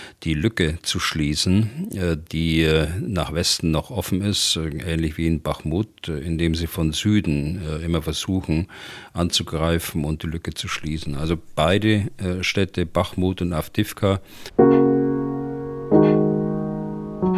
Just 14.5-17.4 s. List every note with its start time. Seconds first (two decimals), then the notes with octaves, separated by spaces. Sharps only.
14.59 C#3 A#3 F#4
15.91 D#3 G#3 D#4 F#4
17.22 F#3